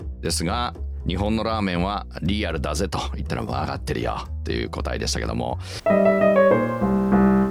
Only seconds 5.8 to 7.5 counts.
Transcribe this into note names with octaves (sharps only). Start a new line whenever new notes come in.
E5
G3 D#5
E5
G3 D#5
C#5
A#2 C5
C2
C2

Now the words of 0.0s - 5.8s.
ですが、日本のラーメンはリアルだぜと言ったらもう上がってるよっていう答えでしたけども。